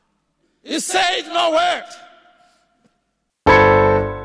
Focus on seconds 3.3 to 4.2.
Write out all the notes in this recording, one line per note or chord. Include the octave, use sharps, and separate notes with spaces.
G1 A4 C5 B5 G#6 C#7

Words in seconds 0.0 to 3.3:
he said no word.